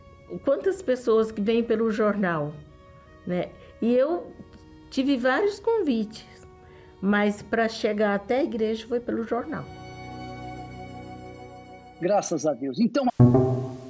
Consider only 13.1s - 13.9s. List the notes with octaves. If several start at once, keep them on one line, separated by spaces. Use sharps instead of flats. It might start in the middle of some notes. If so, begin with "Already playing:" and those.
B2
C3